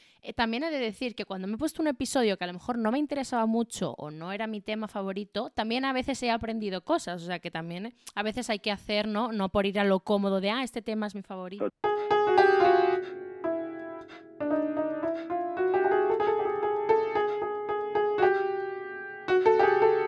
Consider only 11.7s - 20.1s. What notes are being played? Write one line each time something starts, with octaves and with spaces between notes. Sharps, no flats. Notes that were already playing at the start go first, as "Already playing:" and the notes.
G#4
G#4
F#4
G4
F4
F#4
E4
D4
D#4
D#4
E4
F4
F#4
G4
G4
G#4
A4
G#4
A4
G4
G#4
G#4
A4
G#4
G#4
G#4
G#4
F#4
G4
F#4
A4
G4
G#4
A4